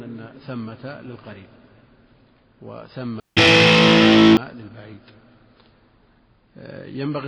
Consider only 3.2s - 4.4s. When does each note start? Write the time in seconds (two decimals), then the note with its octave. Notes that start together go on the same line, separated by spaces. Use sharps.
3.38 A2 E3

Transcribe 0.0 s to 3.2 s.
أن ثمة للقريب وثم